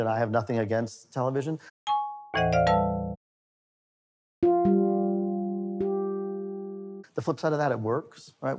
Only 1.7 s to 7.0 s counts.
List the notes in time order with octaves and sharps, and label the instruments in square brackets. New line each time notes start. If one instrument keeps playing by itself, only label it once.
[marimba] G#5 C#6
D#2 A2 E3 C5 D#5 F#5
C5 D5 E5 F5 F6
G3 B4 F5 A5 E6
[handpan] F4
G3
G4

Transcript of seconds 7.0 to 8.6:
The flip side of that it works right?